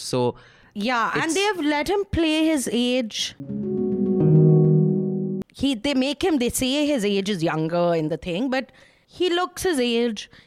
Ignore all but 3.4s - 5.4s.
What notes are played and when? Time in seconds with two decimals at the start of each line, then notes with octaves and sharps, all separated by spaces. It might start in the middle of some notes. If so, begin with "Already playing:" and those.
Already playing: C#3
3.49 G#3
3.63 F#4
3.77 B3
3.92 G3
4.06 F#4
4.20 D#3 B3
4.35 F#4
4.49 B3
4.64 G3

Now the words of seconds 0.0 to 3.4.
So, Yeah, and they've let him play his age.